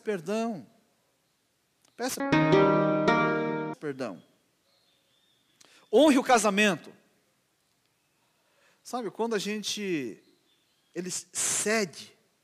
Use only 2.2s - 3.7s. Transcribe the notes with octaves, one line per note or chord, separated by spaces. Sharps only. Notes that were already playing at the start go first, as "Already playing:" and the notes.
Already playing: C#4
D#3 D#4
G3 G4
A#3 A#4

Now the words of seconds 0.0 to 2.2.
perdão. Peça